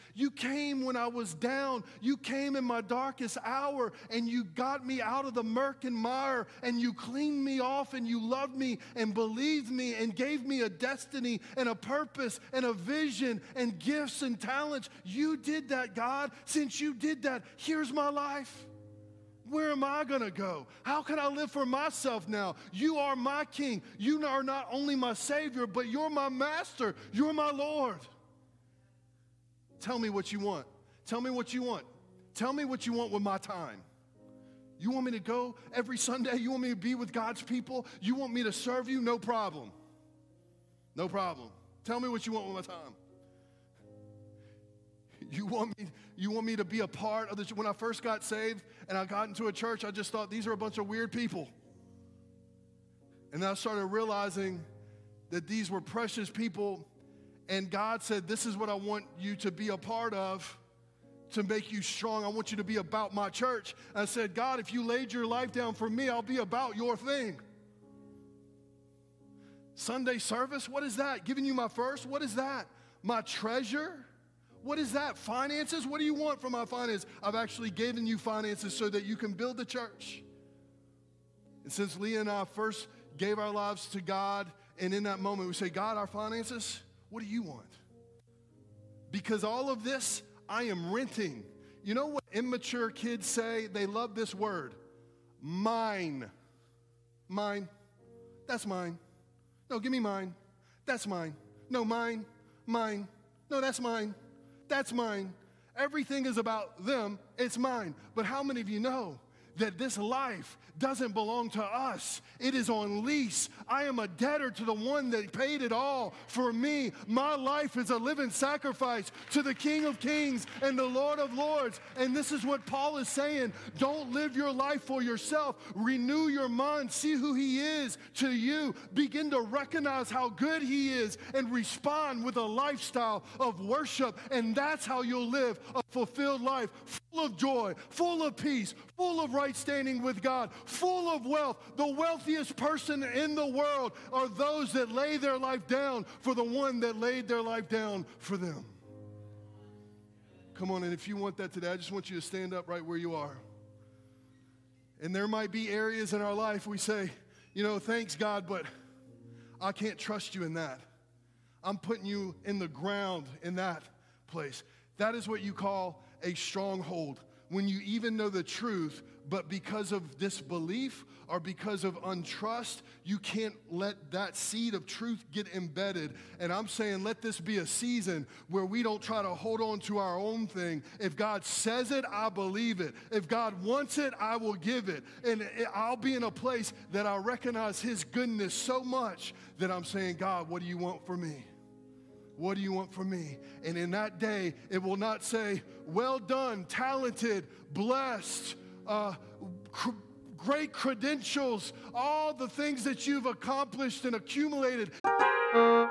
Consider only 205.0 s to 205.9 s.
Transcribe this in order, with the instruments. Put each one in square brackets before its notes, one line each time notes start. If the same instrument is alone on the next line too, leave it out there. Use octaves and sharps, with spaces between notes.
[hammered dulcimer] G4 A#4
G#4 A#4 C5
[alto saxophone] A#3